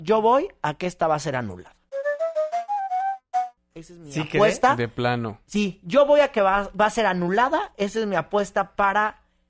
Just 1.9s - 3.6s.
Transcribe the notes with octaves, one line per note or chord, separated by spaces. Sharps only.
C#5
D5
E5
D#5
F5
G#5
G5
F#5
G5
F#5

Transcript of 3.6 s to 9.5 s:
Esa es mi ¿Sí cree? apuesta. De plano. Sí, yo voy a que va, va a ser anulada. Esa es mi apuesta para